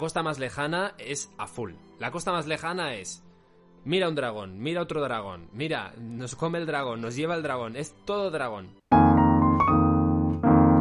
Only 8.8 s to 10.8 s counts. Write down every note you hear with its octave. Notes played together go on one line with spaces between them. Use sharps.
F2 D#3 A#3 G#5
A#5
C6
C#6
F2 D#3 A#3 D#6
F2 D#3 A#3